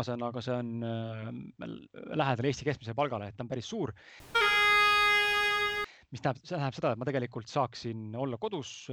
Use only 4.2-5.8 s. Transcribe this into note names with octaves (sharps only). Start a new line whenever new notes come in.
A#4
G#4